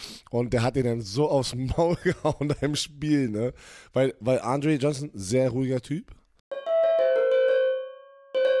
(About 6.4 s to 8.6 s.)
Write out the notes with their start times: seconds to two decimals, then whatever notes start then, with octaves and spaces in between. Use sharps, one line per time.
6.51 C#5
6.66 E5
6.84 C#5
6.99 C5
7.16 A#4
7.32 C5
7.48 C#5
8.35 C5
8.45 C#5